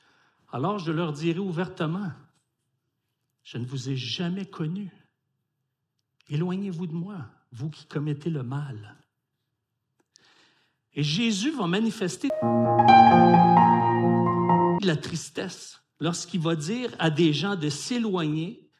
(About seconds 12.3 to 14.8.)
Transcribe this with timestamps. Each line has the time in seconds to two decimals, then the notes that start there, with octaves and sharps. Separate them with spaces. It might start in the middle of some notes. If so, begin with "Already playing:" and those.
Already playing: D#5
12.42 A#2
12.65 A#2
12.79 G#5
12.88 A#2 G5
13.07 G#5
13.11 F3 G5
13.34 F3 G#5
13.57 A#2 A#5
13.80 A#2
14.03 F3
14.26 F3 C6
14.49 F3 A#5